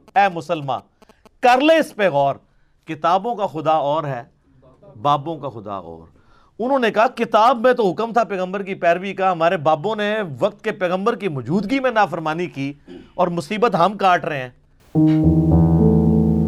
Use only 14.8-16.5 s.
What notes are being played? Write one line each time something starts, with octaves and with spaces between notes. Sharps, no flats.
D#3
E2
E2
A3
A3